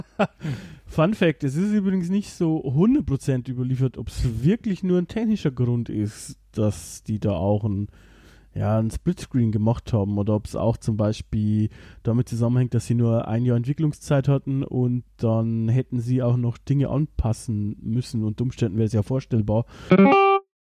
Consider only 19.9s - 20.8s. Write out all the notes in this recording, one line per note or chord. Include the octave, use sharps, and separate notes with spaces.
F#3
G3
C#4
G4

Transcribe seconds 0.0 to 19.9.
Fun Fact, es ist übrigens nicht so 100% überliefert, ob es wirklich nur ein technischer Grund ist, dass die da auch ein, ja, ein Splitscreen gemacht haben oder ob es auch zum Beispiel damit zusammenhängt, dass sie nur ein Jahr Entwicklungszeit hatten und dann hätten sie auch noch Dinge anpassen müssen. Unter Umständen wäre es ja vorstellbar,